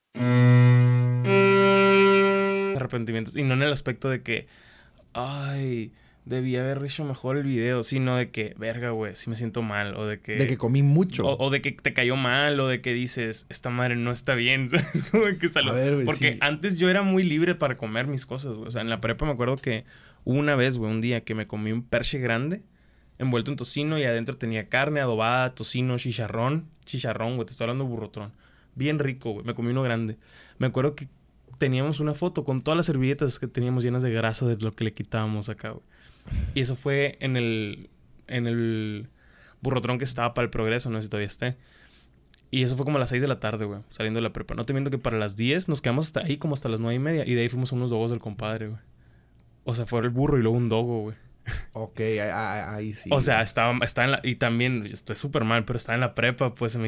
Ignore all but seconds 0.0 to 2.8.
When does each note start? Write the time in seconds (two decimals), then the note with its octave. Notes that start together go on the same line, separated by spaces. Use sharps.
0.17 B2
1.26 G3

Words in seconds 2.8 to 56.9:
arrepentimientos. Y no en el aspecto de que... Ay... Debí haber hecho mejor el video, sino de que, verga, güey, sí me siento mal. O de que. De que comí mucho. O, o de que te cayó mal, o de que dices, esta madre no está bien. ¿sabes? Como que salud. A ver, Porque sí. antes yo era muy libre para comer mis cosas, güey. O sea, en la prepa me acuerdo que una vez, güey, un día que me comí un perche grande, envuelto en tocino, y adentro tenía carne adobada, tocino, chicharrón. Chicharrón, güey, te estoy hablando de burrotrón. Bien rico, güey. Me comí uno grande. Me acuerdo que teníamos una foto con todas las servilletas que teníamos llenas de grasa de lo que le quitábamos acá, güey. Y eso fue en el, en el burrotrón que estaba para el progreso, no sé si todavía esté. Y eso fue como a las 6 de la tarde, güey, saliendo de la prepa. No te miento que para las 10 nos quedamos hasta ahí como hasta las 9 y media. Y de ahí fuimos a unos dogos del compadre, güey. O sea, fue el burro y luego un dogo, güey. Ok, ahí, sí. O sea, estaba, está en la... Y también, estoy súper mal, pero estaba en la prepa, pues se me